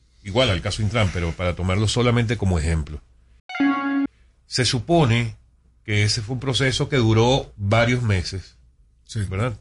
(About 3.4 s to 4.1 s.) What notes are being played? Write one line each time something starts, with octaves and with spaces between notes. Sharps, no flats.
F#5
F5
C#4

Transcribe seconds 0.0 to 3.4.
igual al caso Intran, pero para tomarlo solamente como ejemplo.